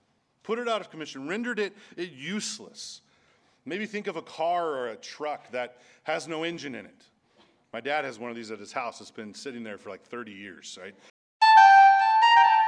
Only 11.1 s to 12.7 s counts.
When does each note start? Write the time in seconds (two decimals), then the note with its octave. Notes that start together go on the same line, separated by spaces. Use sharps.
11.42 A5
11.57 G5
12.00 A5
12.22 A#5
12.36 G5
12.44 A5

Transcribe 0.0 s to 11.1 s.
Put it out of commission, rendered it, it useless. Maybe think of a car or a truck that has no engine in it. My dad has one of these at his house. It's been sitting there for like 30 years, right?